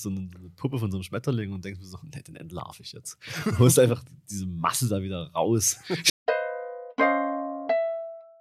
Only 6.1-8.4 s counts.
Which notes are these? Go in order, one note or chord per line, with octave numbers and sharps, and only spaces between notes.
B4 C5 D#5 F5
C#4 C5 D#5 F5
E5